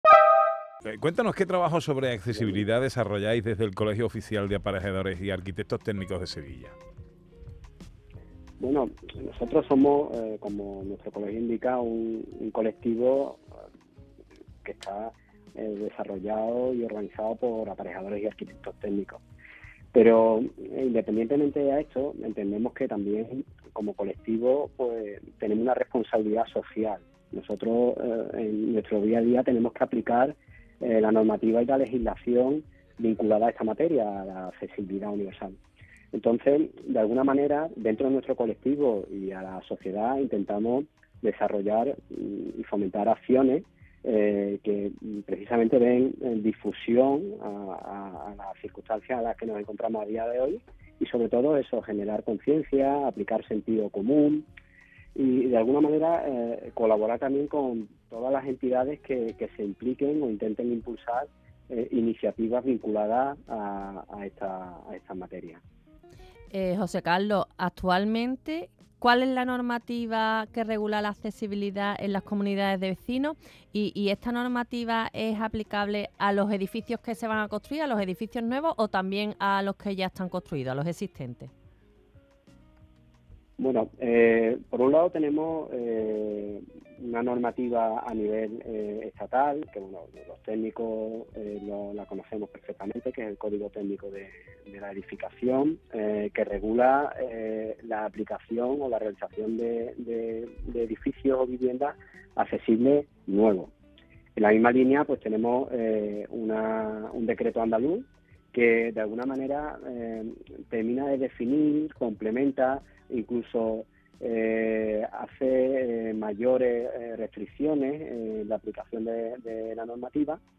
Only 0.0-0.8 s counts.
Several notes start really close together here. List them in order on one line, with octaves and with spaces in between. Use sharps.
D#5 D#6 G5 E5